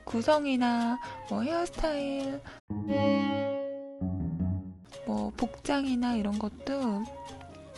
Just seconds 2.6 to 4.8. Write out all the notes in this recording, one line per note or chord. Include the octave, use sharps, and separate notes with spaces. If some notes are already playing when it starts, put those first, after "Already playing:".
G#2
G#2 C#4
F#2
E2
F#2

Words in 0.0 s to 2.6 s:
구성이나 뭐 헤어스타일,